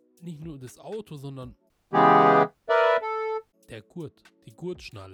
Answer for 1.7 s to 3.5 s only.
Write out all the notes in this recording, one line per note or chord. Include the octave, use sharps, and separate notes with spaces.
C#3 E3 G#3 B3 G4 G#4
A#4 B4 D5 E5
A4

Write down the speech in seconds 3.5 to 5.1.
der Gurt, die Gurtschnalle.